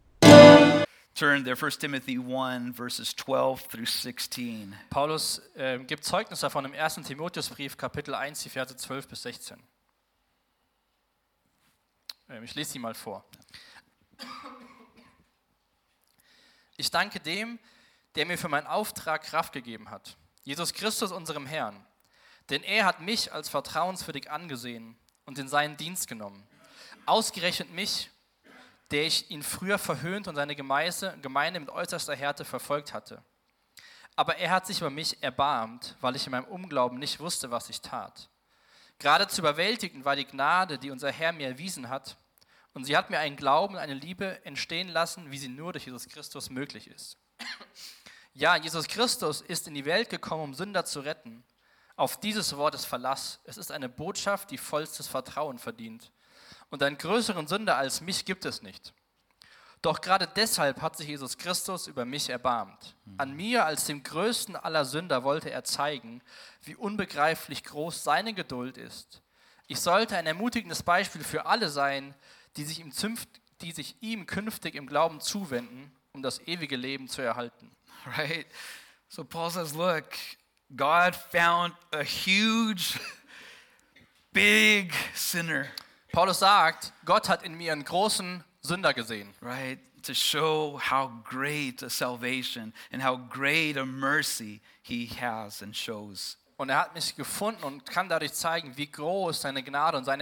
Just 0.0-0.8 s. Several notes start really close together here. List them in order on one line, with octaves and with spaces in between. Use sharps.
E3 D3 B3 D4